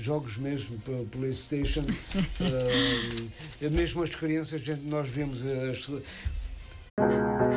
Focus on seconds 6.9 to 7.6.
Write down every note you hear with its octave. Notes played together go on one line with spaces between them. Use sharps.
C#2 B2 G#3
B2 G#3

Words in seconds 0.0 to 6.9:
Jogos, jogos mesmo, Playstation. uh, mesmo as crianças, gente, nós vemos as,